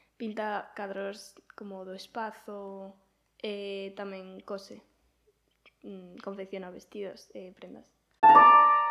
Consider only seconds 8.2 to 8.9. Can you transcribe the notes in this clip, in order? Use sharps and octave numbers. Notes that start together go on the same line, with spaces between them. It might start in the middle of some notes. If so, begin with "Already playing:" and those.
A5
A#5
D5